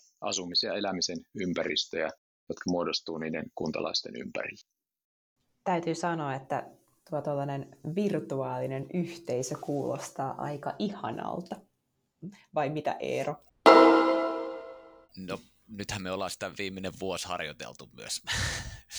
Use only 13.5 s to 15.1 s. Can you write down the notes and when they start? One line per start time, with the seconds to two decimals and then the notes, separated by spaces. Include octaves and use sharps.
13.66 E4 A#4 C5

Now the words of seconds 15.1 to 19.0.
No nythän me ollaan sitä viimeinen vuosi harjoiteltu myös.